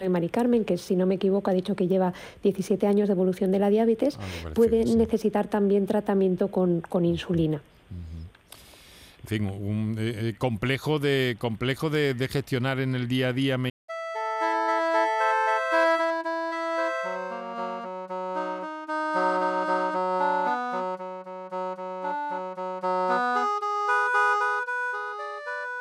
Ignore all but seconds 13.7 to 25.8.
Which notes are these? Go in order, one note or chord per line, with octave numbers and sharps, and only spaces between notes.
E5
A4
E4
E5
A4
C5
E5
E4
E4
E4
E5
C5
F#3
A#3
F#3
F#3
F#3
D#4
D#4
D#4
F#3
D#4
F#3
F#3
D4
B3
F#3
F#3
F#3
F#3
F#3
D4
F#3
F#3
F#3
B3
G#4
G#4
B4
G#4
B4
B4
G#4
D5
B4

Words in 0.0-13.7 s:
de Mari Carmen, que si no me equivoco ha dicho que lleva 17 años de evolución de la diabetes, ah, puede necesitar también tratamiento con, insulina. Fin, un eh, eh, complejo de complejo de, gestionar en el día a día, me